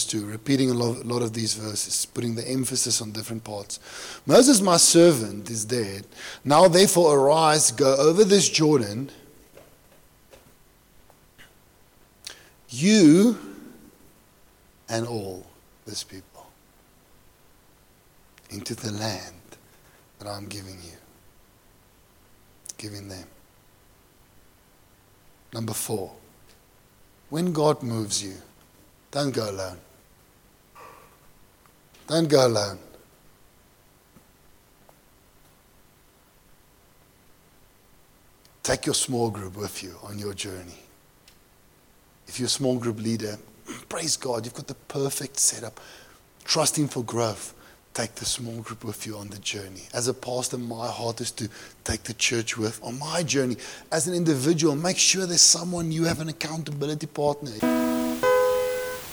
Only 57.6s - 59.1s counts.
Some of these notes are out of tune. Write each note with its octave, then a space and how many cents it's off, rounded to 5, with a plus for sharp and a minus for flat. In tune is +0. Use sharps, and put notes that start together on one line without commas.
B3 +0 E4 -45
G#4 +10 B4 +35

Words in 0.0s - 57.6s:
2, repeating a lot, a lot, of these verses, putting the emphasis on different parts. Moses, my servant, is dead. Now therefore arise, go over this Jordan, you and all this people, into the land that I'm giving you, giving them. Number four, when God moves you, don't go alone. Don't go alone. Take your small group with you on your journey. If you're a small group leader, praise God, you've got the perfect setup. Trust Him for growth take the small group with you on the journey. As a pastor, my heart is to take the church with on my journey. As an individual, make sure there's someone you have an accountability partner,